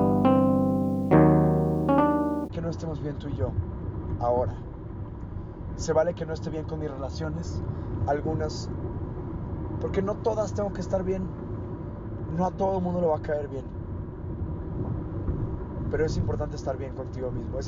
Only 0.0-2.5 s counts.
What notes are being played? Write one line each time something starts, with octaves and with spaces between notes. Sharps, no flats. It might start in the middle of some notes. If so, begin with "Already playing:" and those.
Already playing: G1 G2 E3 G3 B3
C4
D#2 D#3 F#3
C#4
D4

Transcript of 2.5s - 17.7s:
que no estemos bien tú y yo ahora. Se vale que no esté bien con mis relaciones, algunas, porque no todas tengo que estar bien. No a todo el mundo le va a caer bien. Pero es importante estar bien contigo mismo. Es